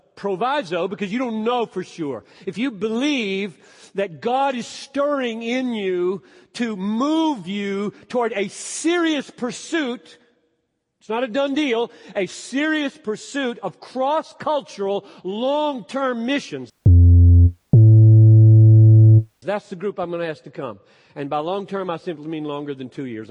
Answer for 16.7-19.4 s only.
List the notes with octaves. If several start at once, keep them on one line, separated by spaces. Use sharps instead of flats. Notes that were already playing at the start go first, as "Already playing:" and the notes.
F2
A2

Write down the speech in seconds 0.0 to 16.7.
proviso because you don't know for sure. If you believe that God is stirring in you to move you toward a serious pursuit, it's not a done deal, a serious pursuit of cross-cultural, long-term missions.